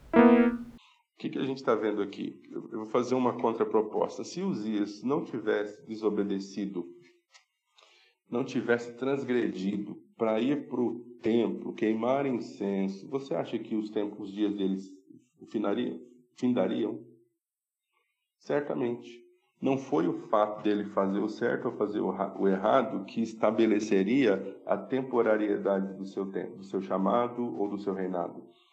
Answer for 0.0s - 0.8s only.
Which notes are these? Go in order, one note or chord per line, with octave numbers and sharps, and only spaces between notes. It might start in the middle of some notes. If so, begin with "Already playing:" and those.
A#3 B3 E4